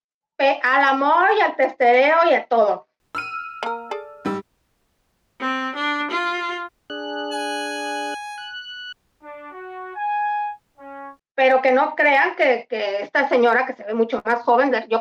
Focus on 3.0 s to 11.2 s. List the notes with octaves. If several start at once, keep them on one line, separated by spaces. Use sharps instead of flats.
E6 F6 D#7
A#3 A#4
G#4 A4 D5
G#2 G3 E6
C4
D4
F4
D4 G#4 F#6
G#5
F#6
D4
F#4
G#5
C#4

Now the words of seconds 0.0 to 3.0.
Al amor y al testereo y a todo.